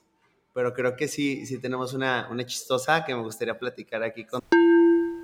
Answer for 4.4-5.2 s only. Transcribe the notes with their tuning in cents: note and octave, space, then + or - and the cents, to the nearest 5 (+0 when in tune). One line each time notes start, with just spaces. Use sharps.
E4 +45